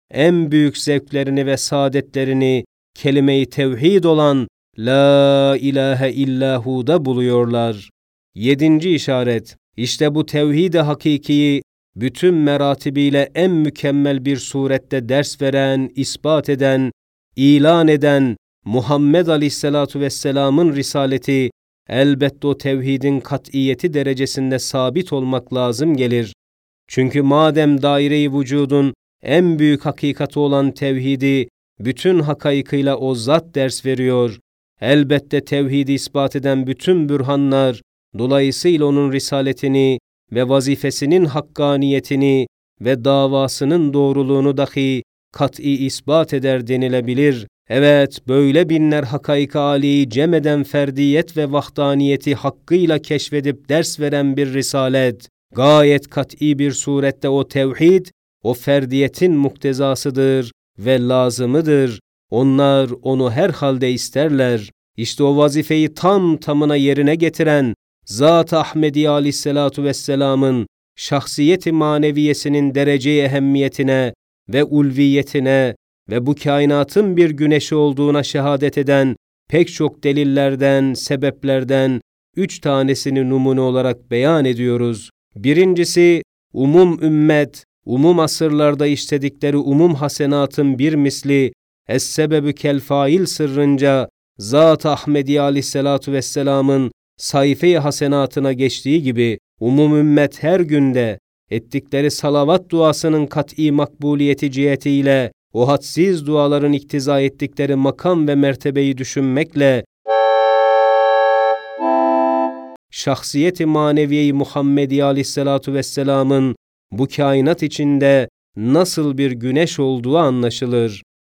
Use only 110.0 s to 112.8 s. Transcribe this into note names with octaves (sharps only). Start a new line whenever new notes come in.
A4 C#5 G5
C4 E4 A5